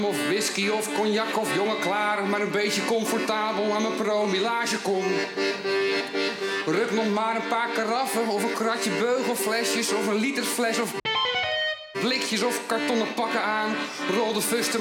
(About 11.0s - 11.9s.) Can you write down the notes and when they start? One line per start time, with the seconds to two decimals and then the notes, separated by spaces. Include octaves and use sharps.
11.06 A4
11.15 C6
11.25 B4
11.35 F#5
11.44 D#5